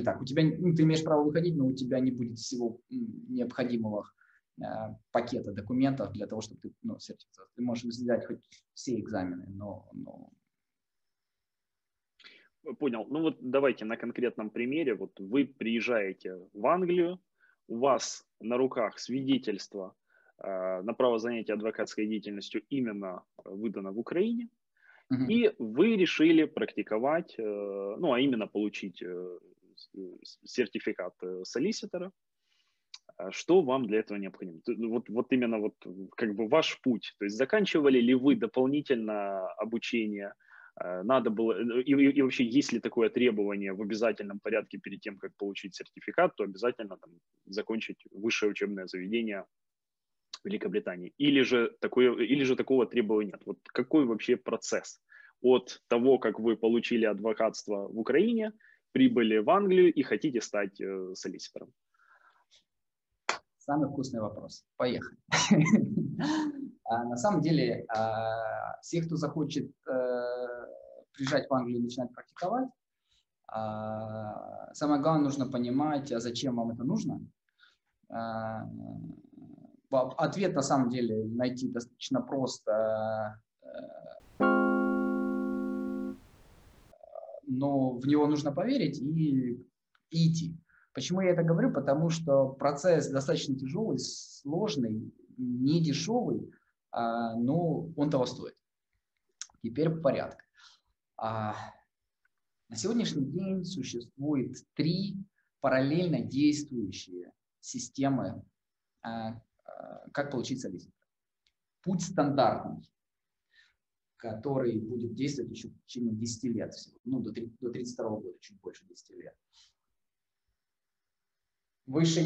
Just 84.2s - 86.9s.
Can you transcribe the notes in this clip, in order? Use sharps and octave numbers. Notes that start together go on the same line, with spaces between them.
G#3 C4 F4 C#6 F6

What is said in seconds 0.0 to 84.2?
так, у тебя, ну, ты имеешь право выходить, но у тебя не будет всего необходимого э, пакета документов для того, чтобы ты, ну, сертифицировать. Ты можешь взять хоть все экзамены, но, но... Понял. Ну вот давайте на конкретном примере. Вот вы приезжаете в Англию, у вас на руках свидетельство на право занятия адвокатской деятельностью именно выдано в Украине, uh-huh. и вы решили практиковать, э, ну, а именно получить э, сертификат солиситора, что вам для этого необходимо? Вот, вот именно вот как бы ваш путь, то есть заканчивали ли вы дополнительно обучение, надо было, и, и вообще есть ли такое требование в обязательном порядке перед тем, как получить сертификат, то обязательно там, закончить высшее учебное заведение Великобритании, или же, такое, или же такого требования нет? Вот какой вообще процесс от того, как вы получили адвокатство в Украине, прибыли в Англию и хотите стать э, солиситором? Самый вкусный вопрос. Поехали. А на самом деле, а, все, кто захочет э, приезжать в Англию и начинать практиковать, а, самое главное, нужно понимать, зачем вам это нужно. Ответ на самом деле найти достаточно просто, э,